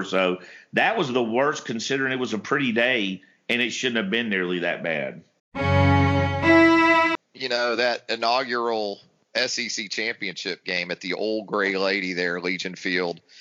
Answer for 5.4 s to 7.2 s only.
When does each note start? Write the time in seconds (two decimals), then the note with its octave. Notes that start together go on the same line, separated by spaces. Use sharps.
5.57 F#2 C#3 E3 C#4
6.43 E4